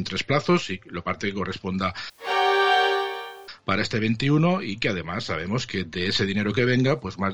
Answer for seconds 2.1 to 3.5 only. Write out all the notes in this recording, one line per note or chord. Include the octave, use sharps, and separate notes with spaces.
G4 A#4 C#5 D5 F#5 G5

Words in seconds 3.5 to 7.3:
para este 21 y que además sabemos que de ese dinero que venga, pues más